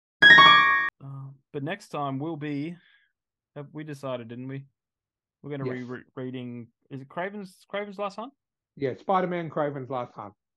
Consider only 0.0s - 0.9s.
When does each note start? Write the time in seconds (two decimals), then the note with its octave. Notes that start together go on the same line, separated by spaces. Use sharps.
0.22 G#6
0.30 A#6
0.38 C#6
0.46 D6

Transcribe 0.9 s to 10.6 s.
Um, but next time we'll be, we decided, didn't we? We're going to Yes. be re- reading. Is it Kraven's Kraven's Last Hunt? yeah Spider-Man Kraven's Last Hunt